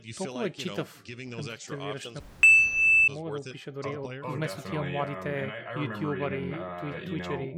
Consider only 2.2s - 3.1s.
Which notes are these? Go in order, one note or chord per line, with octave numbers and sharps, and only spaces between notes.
E7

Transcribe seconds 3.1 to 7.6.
was мога да worth it опиша to дори the от- player? Oh, вместо тия definitely. младите Um, and I, I remember ютубъри, even, uh, тwi- you know, твичери.